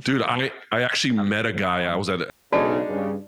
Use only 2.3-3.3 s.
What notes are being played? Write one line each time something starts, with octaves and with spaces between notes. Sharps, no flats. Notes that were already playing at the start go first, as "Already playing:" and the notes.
B1 C#3 G#3 D4 D#4 F#4 D5 A5
G2 C#3